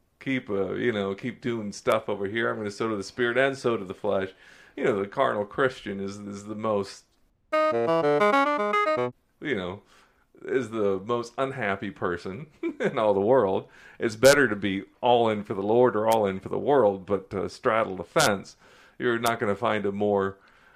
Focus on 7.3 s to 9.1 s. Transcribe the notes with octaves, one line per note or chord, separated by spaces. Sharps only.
D#4
A#2
E3
D3
G#3
C#4
D4
G#3
G#4
D#4
B2